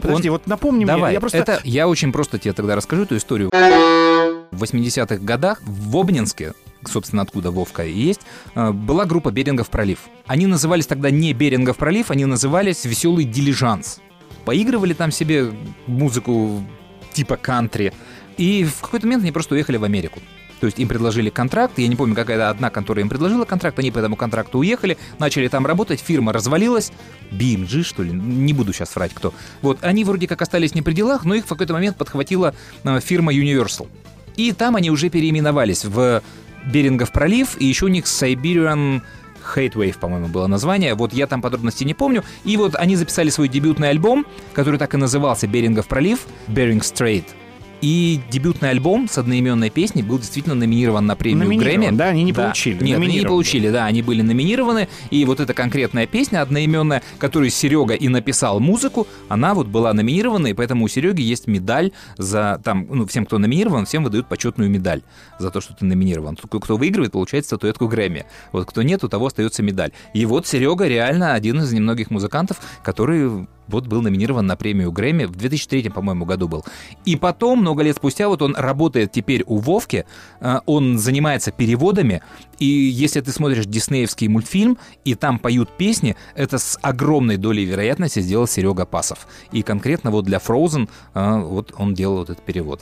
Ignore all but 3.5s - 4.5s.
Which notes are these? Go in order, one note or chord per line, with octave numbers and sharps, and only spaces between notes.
F#3
F#4
E3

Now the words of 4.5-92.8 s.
В 80-х годах в Обнинске, собственно, откуда Вовка и есть, э, была группа «Берингов пролив». Они назывались тогда не «Берингов пролив», они назывались «Веселый дилижанс». Поигрывали там себе музыку типа кантри. И в какой-то момент они просто уехали в Америку. То есть им предложили контракт, я не помню, какая одна контора им предложила контракт, они по этому контракту уехали, начали там работать, фирма развалилась, BMG, что ли, не буду сейчас врать кто. Вот, они вроде как остались не при делах, но их в какой-то момент подхватила э, фирма Universal. И там они уже переименовались в Берингов пролив, и еще у них Siberian Hate Wave, по-моему, было название. Вот я там подробностей не помню. И вот они записали свой дебютный альбом, который так и назывался «Берингов пролив», «Bering Strait». И дебютный альбом с одноименной песней был действительно номинирован на премию Номинирован, Грэмми. да, они не получили, Нет, они не получили, да, они были номинированы. И вот эта конкретная песня одноименная, которую Серега и написал музыку, она вот была номинирована, и поэтому у Сереги есть медаль за там, ну, всем, кто номинирован, всем выдают почетную медаль за то, что ты номинирован. Кто выигрывает, получает статуэтку Грэмми. Вот кто нет, у того остается медаль. И вот Серега реально один из немногих музыкантов, который вот был номинирован на премию Грэмми в 2003, по-моему, году был. И потом, много лет спустя, вот он работает теперь у Вовки, э, он занимается переводами, и если ты смотришь диснеевский мультфильм, и там поют песни, это с огромной долей вероятности сделал Серега Пасов. И конкретно вот для Frozen э, вот он делал вот этот перевод.